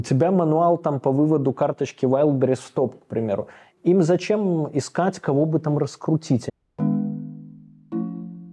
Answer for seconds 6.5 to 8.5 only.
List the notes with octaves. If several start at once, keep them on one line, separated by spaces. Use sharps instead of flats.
D#3 G#3 B3 D4
F3 A3 C#4 E4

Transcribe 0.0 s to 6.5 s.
тебя мануал там по выводу карточки Wildberries в топ, к примеру. Им зачем искать, кого бы там раскрутить?